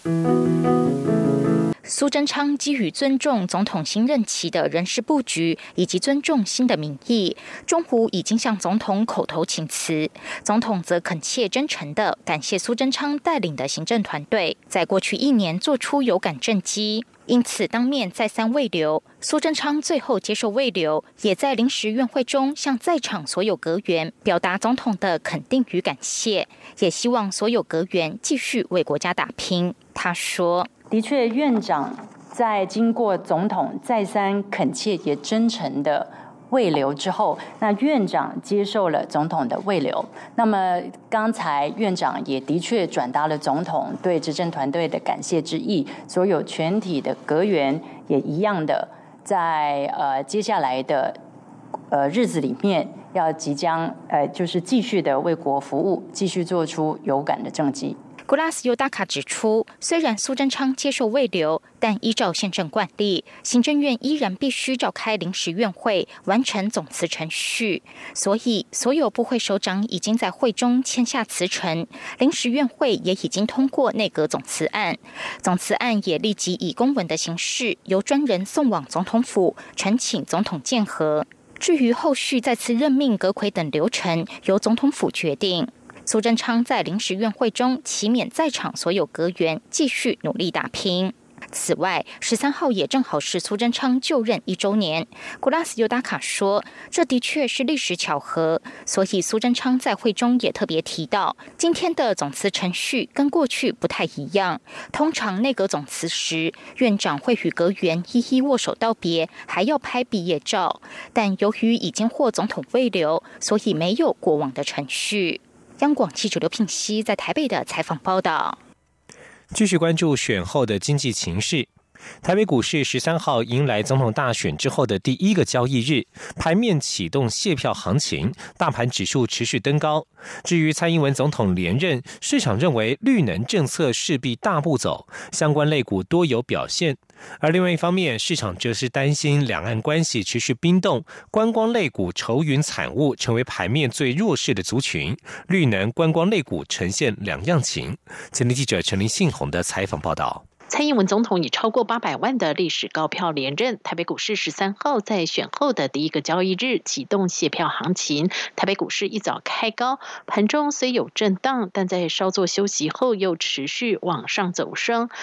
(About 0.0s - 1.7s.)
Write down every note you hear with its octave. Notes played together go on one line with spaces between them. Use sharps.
E3
B3 F#4
E3
B3 F#4
C#3
E3 A3
C#3
E3 A3